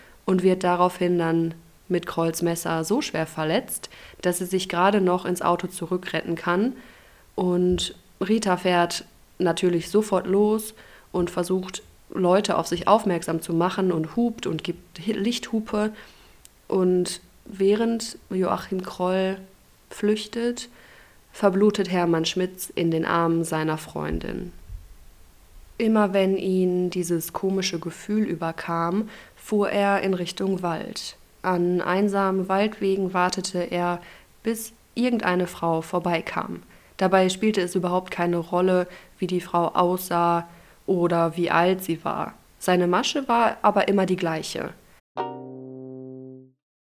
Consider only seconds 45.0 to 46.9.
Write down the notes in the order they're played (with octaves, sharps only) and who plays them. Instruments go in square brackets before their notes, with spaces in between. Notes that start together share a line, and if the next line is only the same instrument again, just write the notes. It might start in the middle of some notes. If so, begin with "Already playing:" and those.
[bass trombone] C3 [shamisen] D4 F#4 A#4